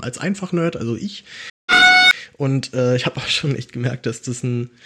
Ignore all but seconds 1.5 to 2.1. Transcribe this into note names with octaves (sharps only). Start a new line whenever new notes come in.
F#5